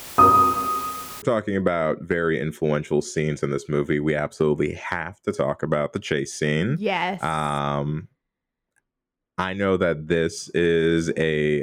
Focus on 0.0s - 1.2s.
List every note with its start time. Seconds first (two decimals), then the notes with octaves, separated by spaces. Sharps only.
0.18 D#6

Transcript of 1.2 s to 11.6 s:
talking about very influential scenes in this movie, we absolutely have to talk about the chase scene. yes. Um, I know that this is a,